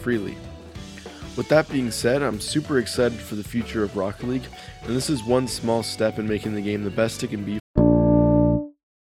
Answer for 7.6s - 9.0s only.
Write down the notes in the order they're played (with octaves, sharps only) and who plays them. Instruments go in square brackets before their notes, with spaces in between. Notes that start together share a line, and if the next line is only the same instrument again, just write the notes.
[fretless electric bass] A#1 [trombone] D4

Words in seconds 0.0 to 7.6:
freely. With that being said, I'm super excited for the future of Rocket League, and this is one small step in making the game the best it can be